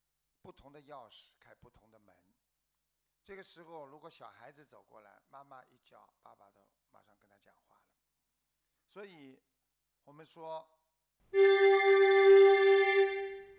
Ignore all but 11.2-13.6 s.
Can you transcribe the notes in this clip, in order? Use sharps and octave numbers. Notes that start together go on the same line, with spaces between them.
G4 A6 C7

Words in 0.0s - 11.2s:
不同的钥匙开不同的门。这个时候，如果小孩子走过来，妈妈一叫，爸爸都马上跟他讲话了。所以，我们说。